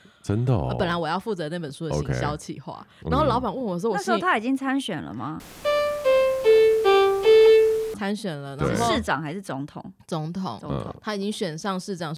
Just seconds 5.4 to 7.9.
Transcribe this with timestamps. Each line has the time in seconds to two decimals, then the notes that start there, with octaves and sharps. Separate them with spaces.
5.65 D5
6.05 C5
6.45 A4
6.85 G4
7.24 A4